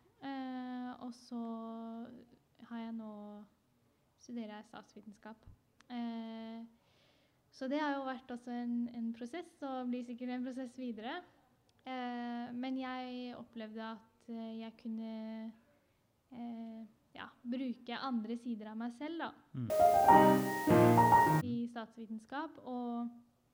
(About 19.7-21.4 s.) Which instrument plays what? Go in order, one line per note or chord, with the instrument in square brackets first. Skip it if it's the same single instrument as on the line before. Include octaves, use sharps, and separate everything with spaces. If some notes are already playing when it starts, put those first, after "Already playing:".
Already playing: [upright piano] D#5
F5
G5
G5
[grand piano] C3 G3 D#4 [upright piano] A#5
[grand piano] A#2 F3 A#3 D#4
[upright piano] A#5
A#5
[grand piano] D#3